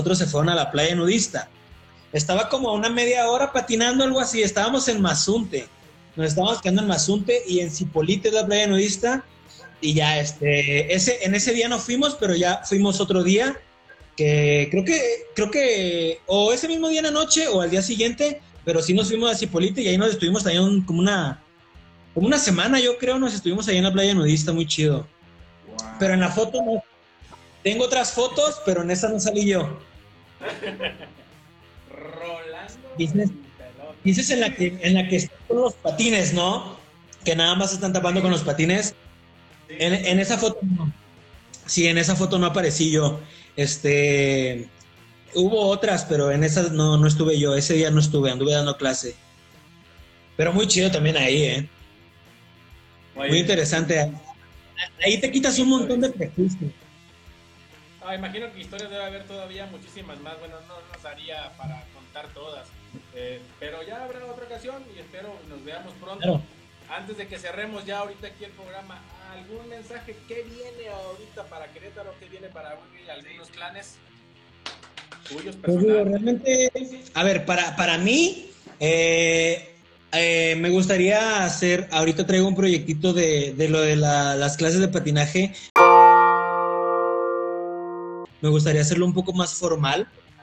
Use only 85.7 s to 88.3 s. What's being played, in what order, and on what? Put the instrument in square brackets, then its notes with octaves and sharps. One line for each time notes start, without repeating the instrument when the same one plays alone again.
[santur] F3 A#4 D6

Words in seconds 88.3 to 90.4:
me gustaría hacerlo un poco más formal,